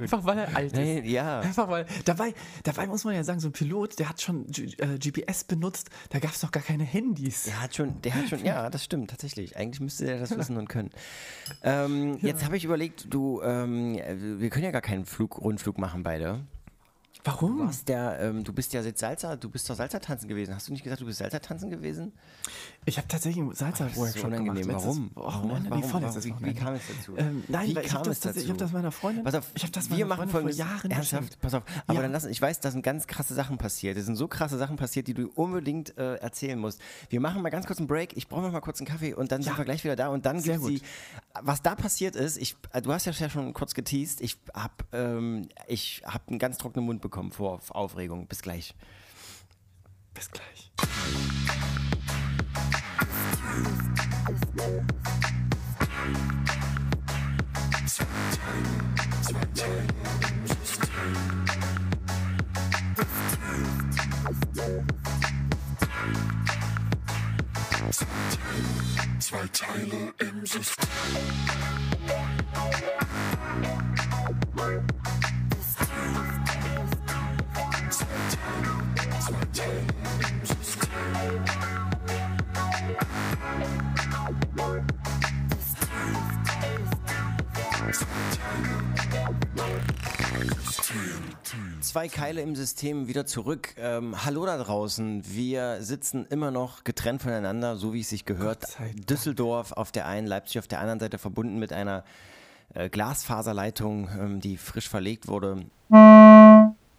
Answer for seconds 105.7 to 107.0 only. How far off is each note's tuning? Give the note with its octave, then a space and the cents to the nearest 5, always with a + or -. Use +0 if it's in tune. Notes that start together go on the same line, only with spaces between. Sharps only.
A3 -30